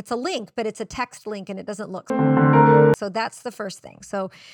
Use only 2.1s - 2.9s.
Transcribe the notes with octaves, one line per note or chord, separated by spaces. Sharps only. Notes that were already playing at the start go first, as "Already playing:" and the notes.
Already playing: A3 C4 C5
D3
D3
A3 A#4
D4